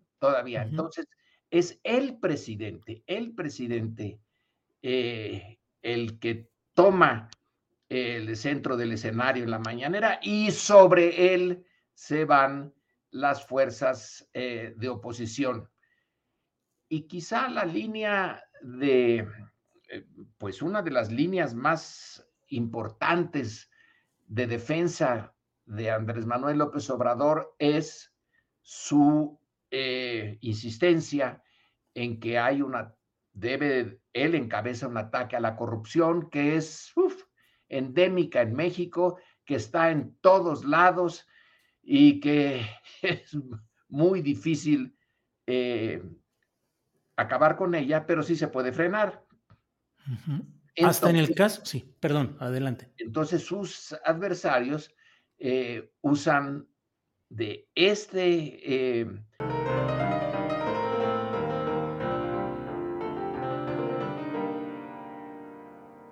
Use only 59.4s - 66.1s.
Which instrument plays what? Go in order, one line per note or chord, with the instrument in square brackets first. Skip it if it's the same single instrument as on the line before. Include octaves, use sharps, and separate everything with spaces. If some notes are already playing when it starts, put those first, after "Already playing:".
Already playing: [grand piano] C2 C3 D#3 A3 A4
A#4
C2 C3 D#3 A3 C5
D5
D#5
G2 D#3 G3 F5
D#5
D5
G2 D#3 G3 D#5
D#5
A#4
A2 A3 C5
A#4
C4
A#3
A2 A3 C4
D#2 D#3 G3 A#3
C4
D#2 D#3 G3 A#3
C2 A#2 G3 C4
D4
F4
C2 A#2 G3 G4
F2 D3 F3 A3
F2 D3 F3 A3 A4
G4
D2 C3 F3 G4
C4
D4
D2 C3 F3 D4
A#3
C4
G2 D3 G3 D4
D#4
D3 G3 A#3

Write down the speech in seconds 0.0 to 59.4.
todavía. Entonces, es el presidente, el presidente eh, el que toma el centro del escenario en la mañanera y sobre él se van las fuerzas de oposición. Y quizá la línea de eh, pues una de las líneas más importantes de defensa de Andrés Manuel López Obrador es su eh, insistencia en que hay una, debe, él encabeza un ataque a la corrupción que es endémica en México, que está en todos lados y que es muy difícil eh, acabar con ella, pero sí se puede frenar. Hasta en el caso, sí, perdón, adelante. Entonces sus adversarios eh, usan de este, eh,